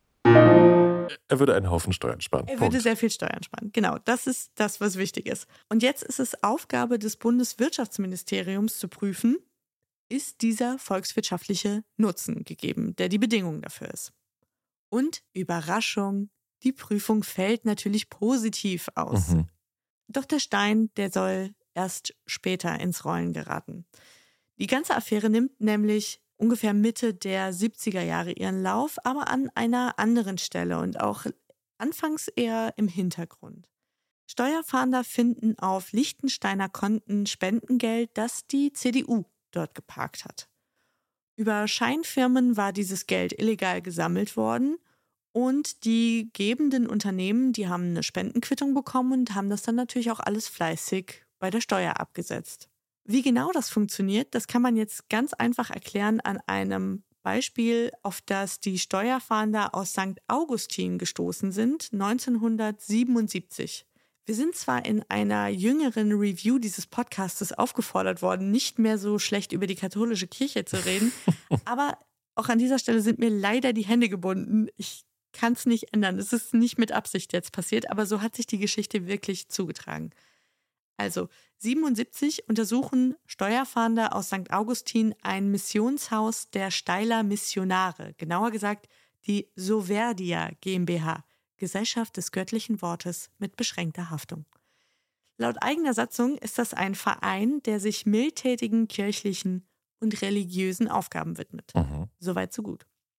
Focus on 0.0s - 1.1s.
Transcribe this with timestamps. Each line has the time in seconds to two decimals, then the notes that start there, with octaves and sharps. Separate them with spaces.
0.25 A#2
0.35 D#4
0.45 F3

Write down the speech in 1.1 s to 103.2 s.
Er würde einen Haufen Steuern sparen. Er Punkt. würde sehr viel Steuern sparen. Genau, das ist das, was wichtig ist. Und jetzt ist es Aufgabe des Bundeswirtschaftsministeriums zu prüfen, ist dieser volkswirtschaftliche Nutzen gegeben, der die Bedingung dafür ist. Und Überraschung, die Prüfung fällt natürlich positiv aus. Mhm. Doch der Stein, der soll erst später ins Rollen geraten. Die ganze Affäre nimmt nämlich ungefähr Mitte der 70er Jahre ihren Lauf, aber an einer anderen Stelle und auch anfangs eher im Hintergrund. Steuerfahnder finden auf Liechtensteiner Konten Spendengeld, das die CDU dort geparkt hat. Über Scheinfirmen war dieses Geld illegal gesammelt worden und die gebenden Unternehmen, die haben eine Spendenquittung bekommen und haben das dann natürlich auch alles fleißig bei der Steuer abgesetzt. Wie genau das funktioniert, das kann man jetzt ganz einfach erklären an einem Beispiel, auf das die Steuerfahnder aus St. Augustin gestoßen sind, 1977. Wir sind zwar in einer jüngeren Review dieses Podcastes aufgefordert worden, nicht mehr so schlecht über die katholische Kirche zu reden, aber auch an dieser Stelle sind mir leider die Hände gebunden. Ich kann es nicht ändern. Es ist nicht mit Absicht jetzt passiert, aber so hat sich die Geschichte wirklich zugetragen. Also 77 untersuchen Steuerfahnder aus St. Augustin ein Missionshaus der Steiler Missionare, genauer gesagt die Soverdia GmbH, Gesellschaft des göttlichen Wortes mit beschränkter Haftung. Laut eigener Satzung ist das ein Verein, der sich mildtätigen kirchlichen und religiösen Aufgaben widmet. Mhm. Soweit so gut.